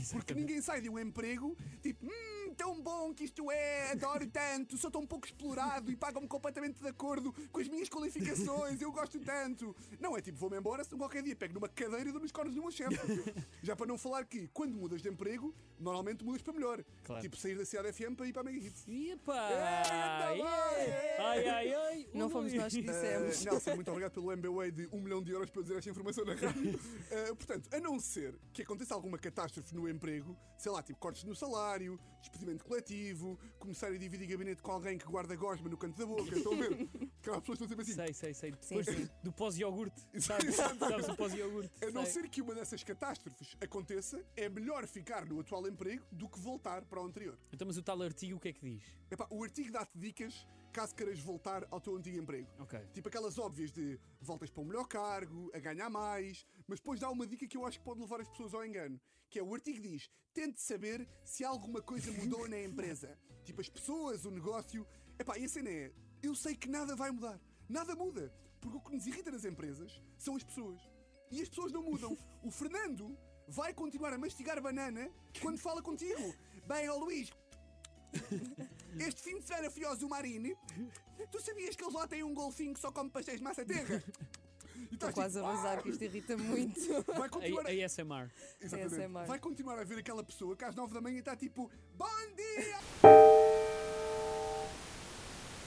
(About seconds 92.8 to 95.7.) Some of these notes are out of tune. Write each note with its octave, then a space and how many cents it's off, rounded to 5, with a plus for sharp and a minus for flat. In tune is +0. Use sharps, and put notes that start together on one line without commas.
A4 +0 D#5 +0 G5 -10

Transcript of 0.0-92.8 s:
Porque ninguém sai de um emprego tipo, hum, tão bom que isto é, adoro tanto, sou tão pouco explorado e pagam-me completamente de acordo com as minhas qualificações, eu gosto tanto. Não é tipo, vou-me embora, se qualquer dia pego numa cadeira e dou nos cornos do meu chefe. Já para não falar que, quando mudas de emprego, normalmente mudas para melhor. Claro. Tipo, sair da cidade FM para ir para a Yeah. vai! Ai, ai, ai! Não fomos nós que dissemos. Uh, Nelson, muito obrigado pelo MBA de um milhão de euros para dizer esta informação na rádio. Uh, portanto, a não ser que aconteça alguma catástrofe no emprego, sei lá, tipo cortes no salário, despedimento coletivo, começar a dividir gabinete com alguém que guarda gosma no canto da boca, estão a ver? Aquelas pessoas estão sempre assim. Sei, sei, sei. Sim, Depois sim. do pós-iogurte. Exato. Sabes, sabes o pós-iogurte? A não Sei. ser que uma dessas catástrofes aconteça, é melhor ficar no atual emprego do que voltar para o anterior. Então, mas o tal artigo o que é que diz? Epá, o artigo dá-te dicas caso queiras voltar ao teu antigo emprego. Ok. Tipo aquelas óbvias de voltas para um melhor cargo, a ganhar mais, mas depois dá uma dica que eu acho que pode levar as pessoas ao engano. Que é o artigo diz: tente saber se alguma coisa mudou na empresa. Tipo as pessoas, o negócio. Epá, e a cena é: eu sei que nada vai mudar. Nada muda. Porque o que nos irrita nas empresas são as pessoas. E as pessoas não mudam. O Fernando vai continuar a mastigar banana quando fala contigo. Bem, ó Luís, este fim de semana fui ao Zumarine. Tu sabias que eles lá têm um golfinho que só come pastéis de massa terra? E Estou estás quase a tipo, vazar, que isto irrita muito. "Ah!" Vai continuar, A, a... a ASMR. Exatamente. ASMR. Vai continuar a ver aquela pessoa que às 9 da manhã está tipo Bom dia,